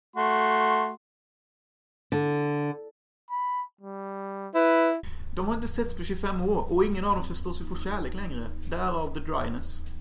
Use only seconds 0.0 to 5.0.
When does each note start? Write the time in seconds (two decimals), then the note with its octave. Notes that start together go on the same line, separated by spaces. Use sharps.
0.16 A3 F#4 C6
2.12 D3
3.31 B5
3.81 G3
4.55 E4 B4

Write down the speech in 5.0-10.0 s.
De har inte setts på 25 år och ingen av dem förstår sig på kärlek längre. Därav the dryness.